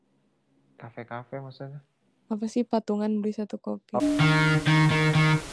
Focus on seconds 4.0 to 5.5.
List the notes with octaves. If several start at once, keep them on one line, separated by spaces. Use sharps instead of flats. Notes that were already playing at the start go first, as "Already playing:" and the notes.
Already playing: D4 D#5
D#3
D#3
D#3
D#3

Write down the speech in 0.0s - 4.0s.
Kafe-kafe maksudnya. Apa sih patungan beli satu kopi?